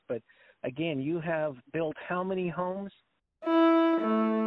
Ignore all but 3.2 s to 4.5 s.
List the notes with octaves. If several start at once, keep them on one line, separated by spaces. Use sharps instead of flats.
E4
A3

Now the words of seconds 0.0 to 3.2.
But again, you have built how many homes